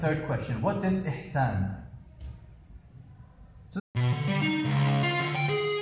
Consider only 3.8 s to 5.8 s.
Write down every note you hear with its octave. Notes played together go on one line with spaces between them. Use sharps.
B2
D3
G3
D#4
C#2
F4
D3
G5
G#4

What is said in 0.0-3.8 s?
third question What is ihsan? So